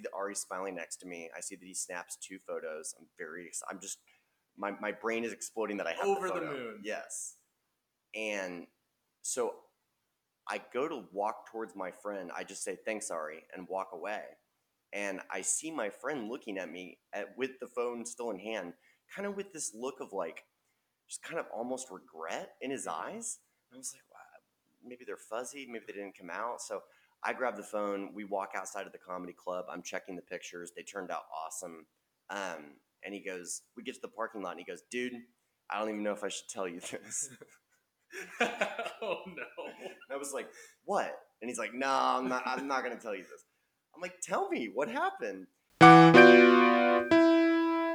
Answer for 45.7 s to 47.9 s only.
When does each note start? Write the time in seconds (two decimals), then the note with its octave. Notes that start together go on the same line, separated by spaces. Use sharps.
45.81 E3 E4 F#5 D6
46.14 B3 F4 F#4 D5 G6 D7
47.11 E4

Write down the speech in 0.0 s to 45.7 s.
that Ari's smiling next to me. I see that he snaps two photos. I'm very, I'm just, my, my brain is exploding that I have Over the photo. moon. Yes. And so I go to walk towards my friend. I just say, thanks, Ari, and walk away. And I see my friend looking at me at, with the phone still in hand, kind of with this look of like, just kind of almost regret in his eyes. And I was like, wow, maybe they're fuzzy, maybe they didn't come out. So I grab the phone. We walk outside of the comedy club. I'm checking the pictures. They turned out awesome. Um, and he goes, we get to the parking lot, and he goes, dude, I don't even know if I should tell you this. oh no. And I was like, "What?" And he's like, "No, I'm not. I'm not going to tell you this." I'm like, "Tell me what happened."